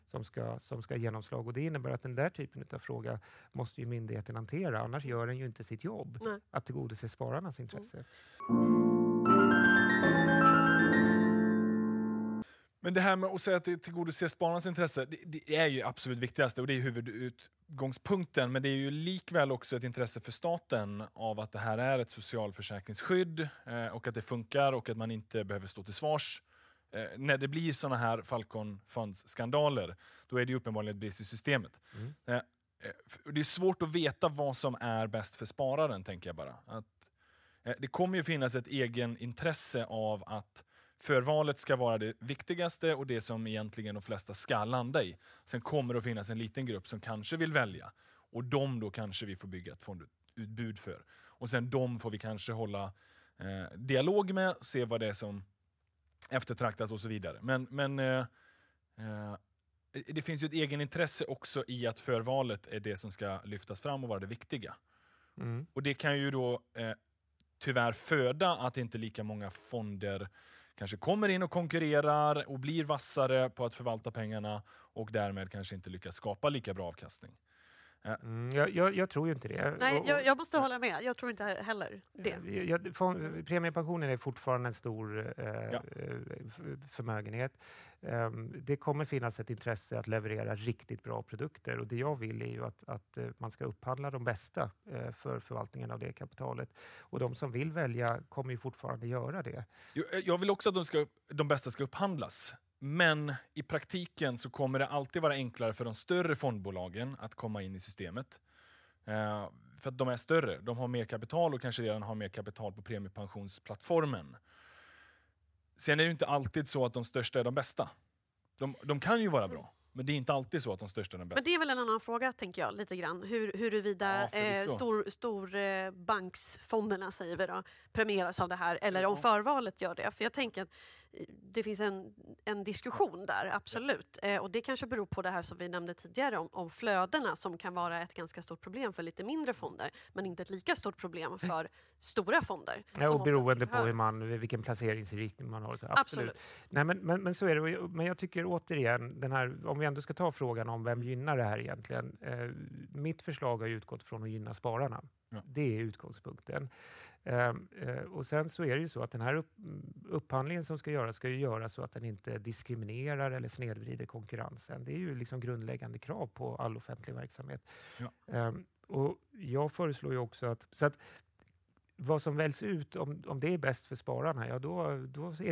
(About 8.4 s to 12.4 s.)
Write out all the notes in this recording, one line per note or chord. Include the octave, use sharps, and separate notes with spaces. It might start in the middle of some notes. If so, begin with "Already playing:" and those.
Already playing: C#6
A#2 F3 A3 D4
A#2 G3 D4 E6
F6
G6
G6
A6
A#6
E3 A3 C#4 A6
A6
G6
E6
F6
G6
A2 F3 A3 D4 A6
A#6
A6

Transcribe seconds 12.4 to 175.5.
Men det här med att säga att det tillgodoser spararnas intresse, det, det är ju absolut viktigaste och det är huvudutgångspunkten. Men det är ju likväl också ett intresse för staten av att det här är ett socialförsäkringsskydd eh, och att det funkar och att man inte behöver stå till svars. Eh, när det blir såna här Falcon Funds-skandaler, då är det ju uppenbarligen ett brist i systemet. Eh, eh, f- det är svårt att veta vad som är bäst för spararen, tänker jag bara. Att, eh, det kommer ju finnas ett egen intresse av att förvalet ska vara det viktigaste och det som egentligen de flesta ska landa i. Sen kommer det att finnas en liten grupp som kanske vill välja och de då kanske vi får bygga ett fondutbud för. Och sen de får vi kanske hålla eh, dialog med och se vad det är som eftertraktas och så vidare. Men, men eh, eh, det finns ju ett egenintresse också i att förvalet är det som ska lyftas fram och vara det viktiga. Mm. Och det kan ju då eh, tyvärr föda att inte lika många fonder kanske kommer in och konkurrerar och blir vassare på att förvalta pengarna och därmed kanske inte lyckas skapa lika bra avkastning. Mm, jag, jag, jag tror ju inte det. Nej, Och- och- jag, jag måste hålla med. Jag tror inte heller det. Jag, fond- premiepensionen är fortfarande en stor eh, Ja. eh, förmögenhet. Ehm, det kommer finnas ett intresse att leverera riktigt bra produkter och det jag vill är ju att, att eh, man ska upphandla de bästa eh, för förvaltningen av det kapitalet. Och de som vill välja kommer ju fortfarande göra det. Eh, Jag vill också att de, ska, de bästa ska upphandlas. Men i praktiken så kommer det alltid vara enklare för de större fondbolagen att komma in i systemet. Eh, för att de är större, de har mer kapital och kanske redan har mer kapital på premiepensionsplattformen. Sen är det ju inte alltid så att de största är de bästa. De, de kan ju vara bra, men det är inte alltid så att de största är de bästa. Men det är väl en annan fråga, tänker jag, lite grann. Hur, huruvida Ja, eh, stor, stor eh, banksfonderna, säger vi då, premieras av det här, eller om förvalet gör det. För jag tänker att eh, det finns en, en diskussion där, absolut. Eh, och det kanske beror på det här som vi nämnde tidigare om, om flödena som kan vara ett ganska stort problem för lite mindre fonder, men inte ett lika stort problem för stora fonder. Ja, och beroende på hur man, vilken placeringsinriktning man har. Så absolut. Absolut. Nej, men, men, men så är det. Men jag tycker återigen, den här, om vi ändå ska ta frågan om vem gynnar det här egentligen. Eh, mitt förslag har utgått från att gynna spararna. Ja. Det är utgångspunkten. Eh, eh, och sen så är det ju så att den här upp, upphandlingen som ska göras ska ju göras så att den inte diskriminerar eller snedvrider konkurrensen. Det är ju liksom grundläggande krav på all offentlig verksamhet. Ja. Eh, och jag föreslår ju också att, så att vad som väljs ut, om, om det är bäst för spararna, ja då, då är